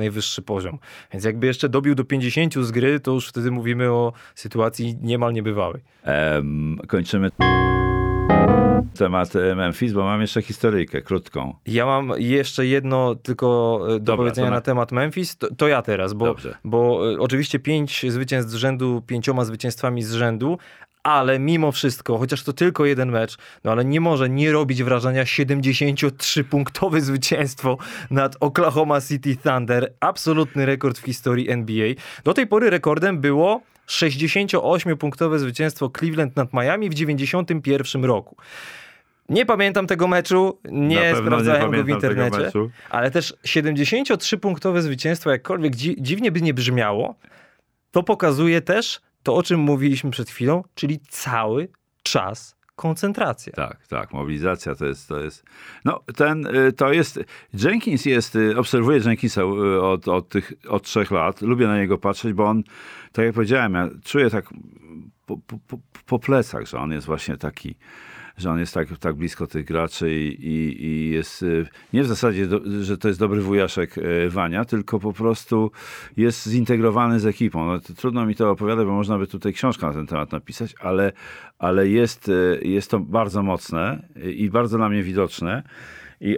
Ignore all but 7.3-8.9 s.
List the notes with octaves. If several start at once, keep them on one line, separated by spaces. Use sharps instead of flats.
B1 F#2 F#4 C6 G#6
E2 G2 B3 C4 G#4 D#5
C2 G#2 A#3 B3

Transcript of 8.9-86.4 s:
temat e, Memphis, bo mam jeszcze historyjkę krótką. Ja mam jeszcze jedno tylko e, do Dobra, powiedzenia na... na... temat Memphis. To, to ja teraz, bo, bo e, oczywiście pięć zwycięstw z rzędu, pięcioma zwycięstwami z rzędu, ale mimo wszystko, chociaż to tylko jeden mecz, no ale nie może nie robić wrażenia 73-punktowe zwycięstwo nad Oklahoma City Thunder. Absolutny rekord w historii NBA. Do tej pory rekordem było 68-punktowe zwycięstwo Cleveland nad Miami w 91 roku. Nie pamiętam tego meczu, nie sprawdzałem nie go w internecie, ale też 73-punktowe zwycięstwo, jakkolwiek dziwnie by nie brzmiało, to pokazuje też, to, o czym mówiliśmy przed chwilą, czyli cały czas koncentracja. Tak, tak, mobilizacja to jest, to jest, no ten, y, to jest, Jenkins jest, y, obserwuję Jenkinsa y, od, od tych, od trzech lat, lubię na niego patrzeć, bo on, tak jak powiedziałem, ja czuję tak po, po, po plecach, że on jest właśnie taki, że on jest tak, tak blisko tych graczy i, i, i jest y, nie w zasadzie, do, że to jest dobry wujaszek y, Wania, tylko po prostu jest zintegrowany z ekipą. No, trudno mi to opowiadać, bo można by tutaj książkę na ten temat napisać, ale, ale jest, y, jest to bardzo mocne i bardzo dla mnie widoczne i